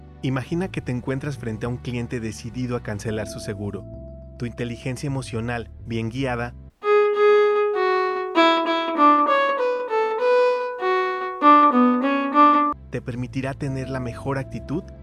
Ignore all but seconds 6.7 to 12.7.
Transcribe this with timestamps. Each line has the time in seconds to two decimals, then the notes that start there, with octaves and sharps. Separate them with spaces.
6.84 G#4
7.15 G#4
7.75 F#4
8.36 E4
8.67 E4
8.97 D4
9.28 C#5
9.59 B4
9.90 A4
10.20 B4
10.80 F#4
11.42 D4
11.73 B3
12.03 C#4
12.34 D4